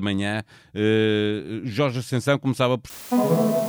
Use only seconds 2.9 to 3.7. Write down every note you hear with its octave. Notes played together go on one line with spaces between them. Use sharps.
B3
G#3
C#3
E3
A3